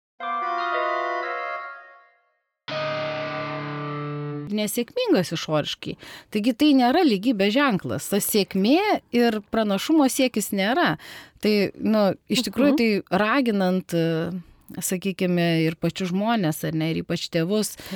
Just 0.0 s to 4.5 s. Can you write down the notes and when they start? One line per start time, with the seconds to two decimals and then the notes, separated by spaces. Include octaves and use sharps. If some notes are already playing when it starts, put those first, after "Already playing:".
0.20 B3 C5 F5 D6
0.42 F4 F#4 B5
0.58 C6 D#6 F6
0.72 B4 D#5 E5
1.23 C#5 D#5 F5 E6
2.70 D3 D#5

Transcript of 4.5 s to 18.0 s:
ir nesėkmingas išoriškai. Taigi tai nėra lygybės ženklas. Tas sėkmė ir pranašumo siekis nėra. Tai, nu, iš tikrųjų, mhm. tai raginant sakykime, ir pačius žmonės, ar ne, ir ypač tėvus,